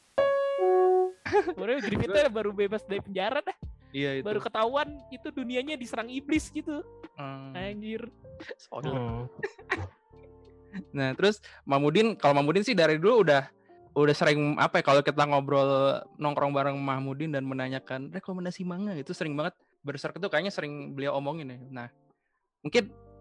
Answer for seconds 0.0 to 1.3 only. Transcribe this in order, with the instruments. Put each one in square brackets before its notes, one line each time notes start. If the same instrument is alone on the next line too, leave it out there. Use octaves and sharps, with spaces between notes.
[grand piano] C#5
[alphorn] F#4